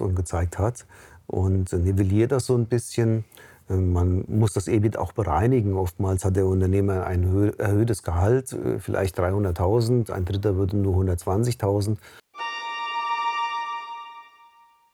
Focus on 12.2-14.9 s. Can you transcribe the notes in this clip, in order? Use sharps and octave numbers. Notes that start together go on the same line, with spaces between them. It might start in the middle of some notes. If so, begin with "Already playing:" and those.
A#5 D6